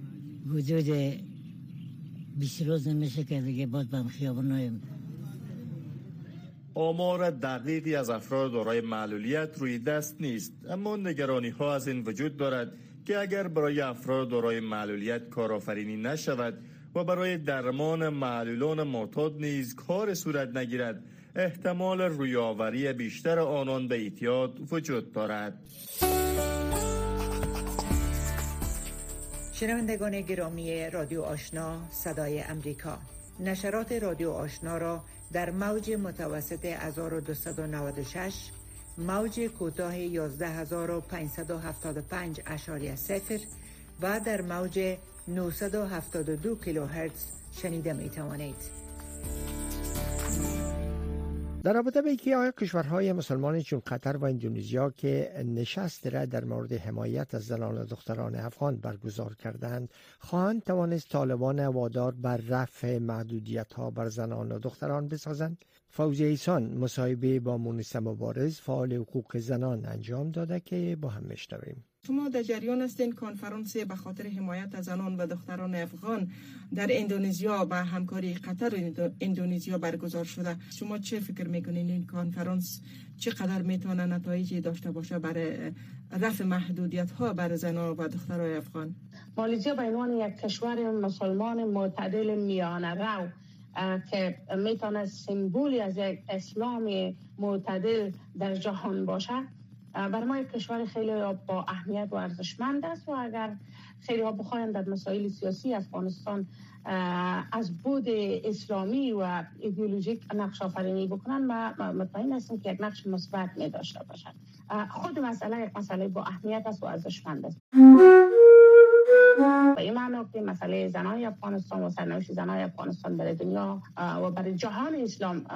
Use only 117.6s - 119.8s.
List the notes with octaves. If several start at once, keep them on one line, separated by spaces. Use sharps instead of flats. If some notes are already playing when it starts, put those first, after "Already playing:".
C4
F#4
A#4
B4
C#4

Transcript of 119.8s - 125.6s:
و این معنی که مسئله زنای افغانستان و سرنوشت زنای افغانستان برای دنیا و برای جهان اسلام